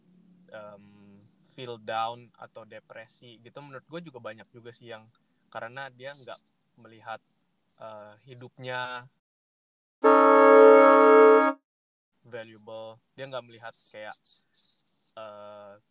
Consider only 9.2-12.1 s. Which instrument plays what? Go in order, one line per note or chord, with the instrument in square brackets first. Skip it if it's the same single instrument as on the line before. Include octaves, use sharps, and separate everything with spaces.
[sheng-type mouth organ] C#4 D#4 C#5 [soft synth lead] A4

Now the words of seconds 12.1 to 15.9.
valuable. Dia nggak melihat kayak uh,